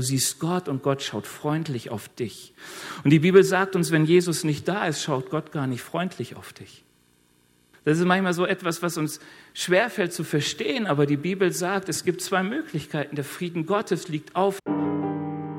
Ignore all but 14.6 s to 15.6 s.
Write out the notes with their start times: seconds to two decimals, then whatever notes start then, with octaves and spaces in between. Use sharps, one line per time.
14.66 G2 D#3 G3 D4 A#4
14.84 G#4
15.03 G4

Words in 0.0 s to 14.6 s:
siehst Gott und Gott schaut freundlich auf dich. Und die Bibel sagt uns, wenn Jesus nicht da ist, schaut Gott gar nicht freundlich auf dich. Das ist manchmal so etwas, was uns schwerfällt zu verstehen, aber die Bibel sagt, es gibt zwei Möglichkeiten. Der Frieden Gottes liegt auf